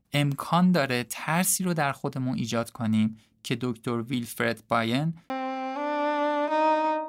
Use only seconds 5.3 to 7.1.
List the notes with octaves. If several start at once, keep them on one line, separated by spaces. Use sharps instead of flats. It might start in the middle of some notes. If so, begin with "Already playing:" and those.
Already playing: C4
D4
D#4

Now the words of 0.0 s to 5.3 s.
امکان داره ترسی رو در خودمون ایجاد کنیم که دکتر ویلفرد باین